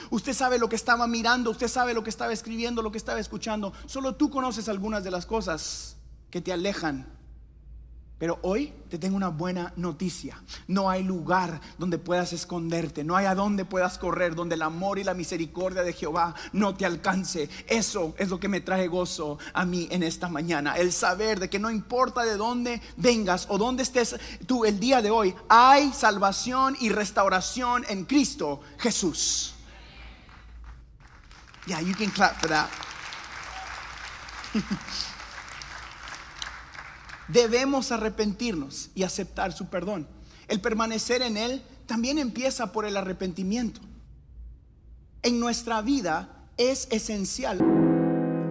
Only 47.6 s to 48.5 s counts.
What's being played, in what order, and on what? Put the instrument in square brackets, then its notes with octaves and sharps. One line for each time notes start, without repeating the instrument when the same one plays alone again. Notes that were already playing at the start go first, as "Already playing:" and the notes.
Already playing: [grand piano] E3 G#3 C4 D#4 F#4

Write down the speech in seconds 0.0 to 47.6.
usted sabe lo que estaba mirando, usted sabe lo que estaba escribiendo, lo que estaba escuchando. Solo tú conoces algunas de las cosas que te alejan pero hoy te tengo una buena noticia. No hay lugar donde puedas esconderte, no hay a dónde puedas correr, donde el amor y la misericordia de Jehová no te alcance. Eso es lo que me trae gozo a mí en esta mañana. El saber de que no importa de dónde vengas o dónde estés tú el día de hoy, hay salvación y restauración en Cristo Jesús. Yeah, you can clap for that. debemos arrepentirnos y aceptar su perdón. El permanecer en Él también empieza por el arrepentimiento. En nuestra vida es esencial